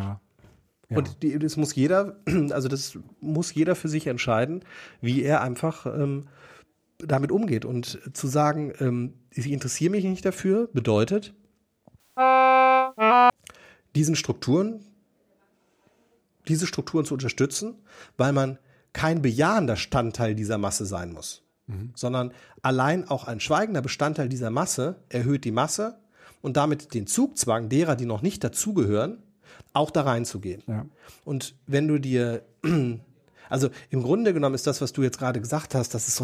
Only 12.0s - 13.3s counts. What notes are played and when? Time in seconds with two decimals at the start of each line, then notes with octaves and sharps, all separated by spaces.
12.19 C4
13.00 A3
13.11 B3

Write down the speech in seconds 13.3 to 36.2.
diesen Strukturen, diese Strukturen zu unterstützen, weil man kein bejahender Standteil dieser Masse sein muss, mhm. sondern allein auch ein schweigender Bestandteil dieser Masse erhöht die Masse und damit den Zugzwang derer, die noch nicht dazugehören, auch da reinzugehen. Ja. Und wenn du dir, also im Grunde genommen ist das, was du jetzt gerade gesagt hast, das ist so